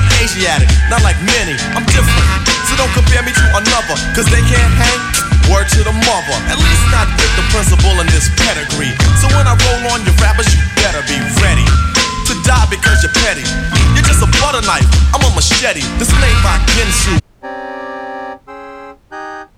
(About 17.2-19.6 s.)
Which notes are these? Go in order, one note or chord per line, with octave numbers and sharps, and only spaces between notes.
C4 C#4 G4 D5 G#5 A#5
C#4 G#4 G5 C6 E6
D#4 G4 G#5 A#5 F#6 G6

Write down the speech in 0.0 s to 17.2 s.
Asiatic, not like many. I'm different. So don't compare me to another. Cause they can't hang. Word to the mother. At least not with the principal in this pedigree. So when I roll on your rappers, you better be ready die because you're petty. You're just a butter knife, I'm a machete. This made by Ginsu.